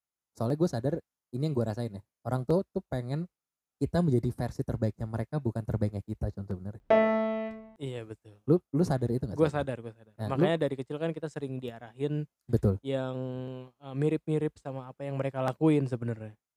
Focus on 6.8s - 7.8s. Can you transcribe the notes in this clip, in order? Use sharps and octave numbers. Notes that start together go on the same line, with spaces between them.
A3